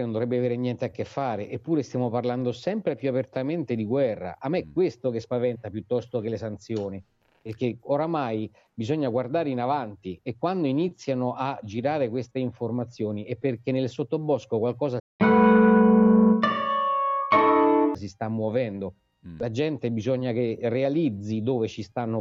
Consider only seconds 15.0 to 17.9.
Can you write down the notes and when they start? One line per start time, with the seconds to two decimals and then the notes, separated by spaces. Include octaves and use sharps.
15.21 G3 A3 B4 F#5
16.43 C#5 D5
17.32 D4 E4 A4 D#5 C#6